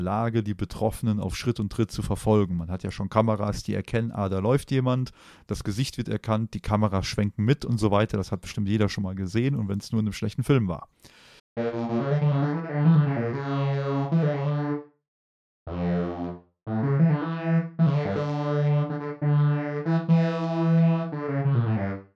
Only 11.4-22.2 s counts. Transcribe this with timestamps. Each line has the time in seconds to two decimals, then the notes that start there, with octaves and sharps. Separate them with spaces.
11.57 A#2
11.73 A#2
11.89 A#2
12.00 C#3
12.11 D3
12.21 D3
12.31 C#3
12.42 D3
12.53 E3
12.63 E3
12.69 D3
12.85 E3
12.95 D3
13.06 C#3
13.16 A#2
13.33 C#3
14.11 E3
14.22 D3
14.34 C#3
14.45 D3
15.67 E2
15.71 F2
16.67 A2
16.83 C#3
16.99 E3
17.10 D3
17.21 E3
17.79 E3
17.86 C#3
17.94 D3
18.05 G2
18.16 D3
18.89 D3
19.00 D3
19.22 D3
19.85 E3
20.08 E3
21.12 D3
21.28 C#3
21.45 C#3
21.55 A#2
21.66 A2
21.77 G2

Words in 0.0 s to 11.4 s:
Lage, die Betroffenen auf Schritt und Tritt zu verfolgen. Man hat ja schon Kameras, die erkennen, ah, da läuft jemand, das Gesicht wird erkannt, die Kameras schwenken mit und so weiter. Das hat bestimmt jeder schon mal gesehen und wenn es nur in einem schlechten Film war.